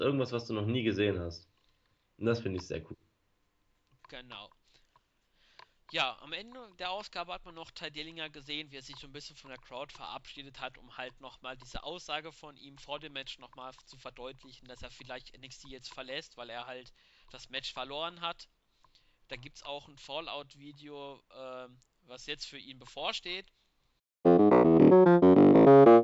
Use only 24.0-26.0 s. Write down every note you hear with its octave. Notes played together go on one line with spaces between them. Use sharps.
F2
G#2
B1
E2
D#1
F#3
F3
F#2
G1
A1
C#3
A#2